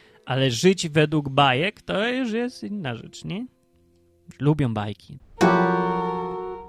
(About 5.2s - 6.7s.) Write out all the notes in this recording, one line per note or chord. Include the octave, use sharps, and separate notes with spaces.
F3 F#3 E4 F#4 G4 A4 A#4